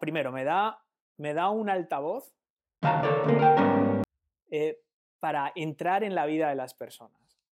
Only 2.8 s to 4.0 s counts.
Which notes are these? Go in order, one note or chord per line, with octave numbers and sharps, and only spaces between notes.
D#2 C#3 F5 A5 A#5
A4 C#5 D5
D2 C3 A#3
A#4 G5
G#2 G3 B3 C#4 A#4